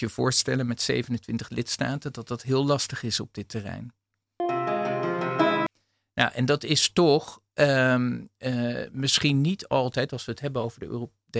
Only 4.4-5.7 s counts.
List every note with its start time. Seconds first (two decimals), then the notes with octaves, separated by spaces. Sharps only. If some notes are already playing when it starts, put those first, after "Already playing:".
Already playing: F4
4.49 C3
4.67 G#3
4.85 C3
5.03 F3
5.21 C3
5.39 G#3 E4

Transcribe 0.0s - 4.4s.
je voorstellen met 27 lidstaten dat dat heel lastig is op dit terrein.